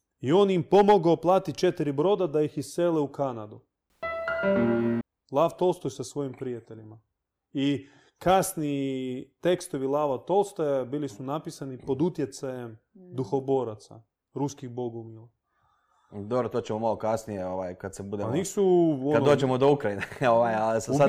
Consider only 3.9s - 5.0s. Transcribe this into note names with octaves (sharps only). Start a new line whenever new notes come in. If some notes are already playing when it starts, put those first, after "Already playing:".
E5
F6
G3
A#2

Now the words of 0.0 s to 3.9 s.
I on im pomogao plati četiri broda da ih isele u Kanadu.